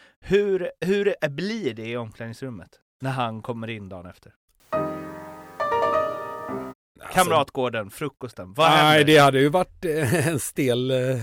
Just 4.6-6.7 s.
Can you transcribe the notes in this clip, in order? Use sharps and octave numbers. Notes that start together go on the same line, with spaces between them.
F2 D#3 G3 D#5 D#6
D5 D6
A#4 A#5
D5 D6
D#5 D#6
C2 C3 G3